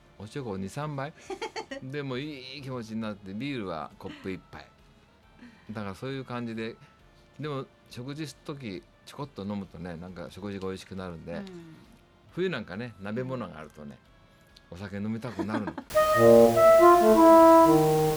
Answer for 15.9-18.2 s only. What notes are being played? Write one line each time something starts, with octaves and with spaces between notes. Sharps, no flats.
D#5
A#2
E5
F4
A3
E4
D#3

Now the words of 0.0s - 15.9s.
おちょこ23杯？でもいい気持ちになってビールはコップ1杯。だからそういう感じででも食事する時ちょこっと飲むとねなんか食事が美味しくなるんで、うん、冬なんかね鍋物があるとねお酒飲みたくなるの。